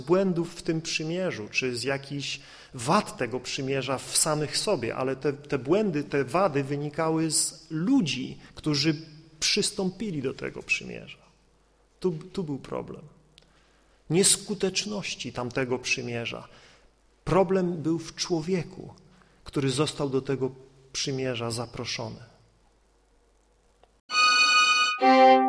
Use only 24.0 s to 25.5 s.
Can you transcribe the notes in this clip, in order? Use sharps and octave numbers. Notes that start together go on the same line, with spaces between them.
D#6 F#6
C4 G4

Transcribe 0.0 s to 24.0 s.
błędów w tym przymierzu, czy z jakichś wad tego przymierza w samych sobie, ale te, te błędy, te wady wynikały z ludzi, którzy przystąpili do tego przymierza. Tu, tu był problem. Nieskuteczności tamtego przymierza. Problem był w człowieku, który został do tego przymierza zaproszony.